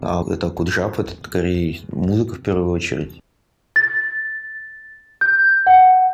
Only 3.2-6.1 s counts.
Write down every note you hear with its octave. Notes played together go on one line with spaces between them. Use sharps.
A6
G6
F#5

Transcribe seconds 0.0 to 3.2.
А это Куджап, это скорее музыка в первую очередь.